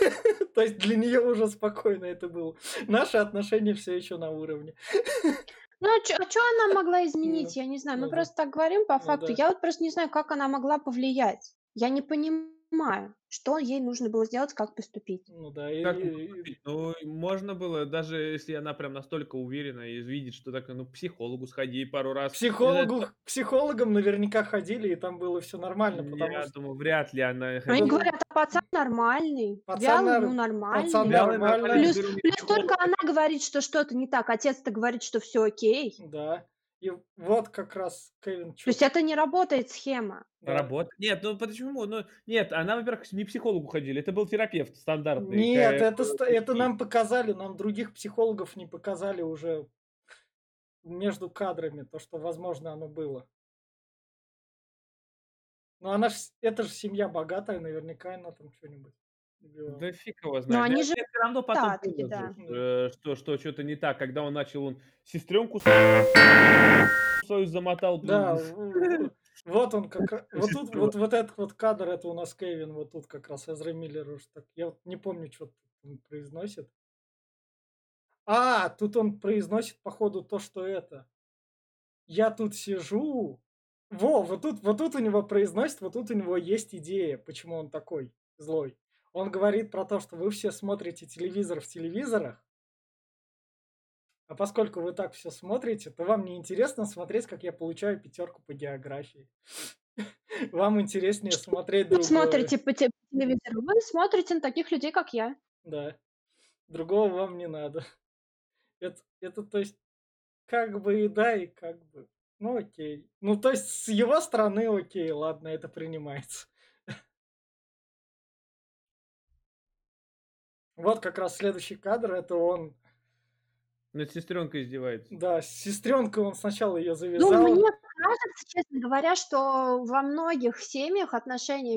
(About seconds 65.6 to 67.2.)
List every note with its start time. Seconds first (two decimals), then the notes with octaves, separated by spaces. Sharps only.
65.67 A2 A3 C5
66.16 G#2 D3 A3 F6 G6 A#6